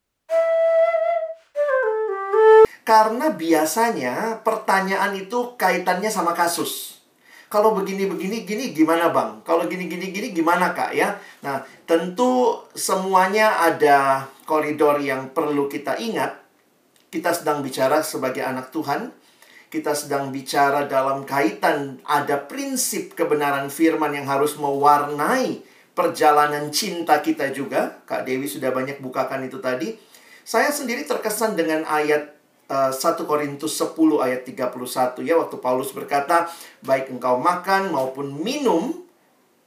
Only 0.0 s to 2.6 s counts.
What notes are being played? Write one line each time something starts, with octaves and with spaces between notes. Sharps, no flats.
E5
D5
C5
A4
G4
A4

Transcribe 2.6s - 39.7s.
Karena biasanya pertanyaan itu kaitannya sama kasus. Kalau begini-begini gini gimana bang? Kalau gini-gini gini gimana kak ya? Nah tentu semuanya ada koridor yang perlu kita ingat. Kita sedang bicara sebagai anak Tuhan. Kita sedang bicara dalam kaitan ada prinsip kebenaran firman yang harus mewarnai perjalanan cinta kita juga. Kak Dewi sudah banyak bukakan itu tadi. Saya sendiri terkesan dengan ayat 1 Korintus 10 ayat 31 ya waktu Paulus berkata, baik engkau makan maupun minum